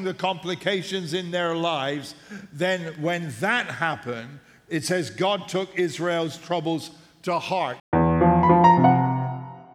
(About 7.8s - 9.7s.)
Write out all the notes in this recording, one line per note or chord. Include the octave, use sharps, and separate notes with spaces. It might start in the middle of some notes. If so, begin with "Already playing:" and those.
E2
F3
B5
F3
A#5
C3
F#5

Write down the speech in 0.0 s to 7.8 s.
the complications in their lives, then when that happened, it says God took Israel's troubles to heart.